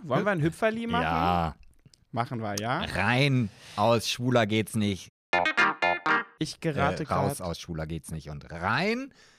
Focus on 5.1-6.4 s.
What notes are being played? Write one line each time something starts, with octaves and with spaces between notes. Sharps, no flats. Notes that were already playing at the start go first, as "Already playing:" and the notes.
F2 F4
D#4
D#3 G3 A#3 F4
F2 F4
D#3 G3 A#3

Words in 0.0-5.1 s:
Wollen wir ein Hüpferli machen? Ja, Machen wir, ja. rein aus schwuler geht's nicht.